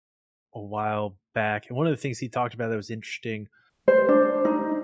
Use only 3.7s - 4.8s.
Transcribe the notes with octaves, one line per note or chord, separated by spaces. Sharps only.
C5
D4
D#4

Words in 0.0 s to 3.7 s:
a while back, and one of the things he talked about that was interesting